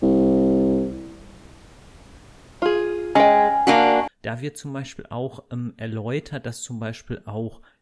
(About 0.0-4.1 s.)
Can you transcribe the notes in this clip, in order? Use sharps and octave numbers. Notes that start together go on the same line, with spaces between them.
C2
F4 G#4
G#3 C#4 G5 G#5
A#3 D4 F#4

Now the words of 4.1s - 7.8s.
Da wird zum Beispiel auch ähm, erläutert, dass zum Beispiel auch